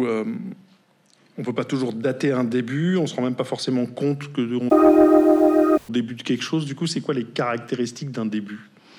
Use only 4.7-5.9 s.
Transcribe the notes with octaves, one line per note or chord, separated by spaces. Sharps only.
D#4 F4 G4 D#5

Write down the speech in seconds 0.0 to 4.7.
euh, on peut pas toujours dater un début, on se rend même pas forcément compte qu'on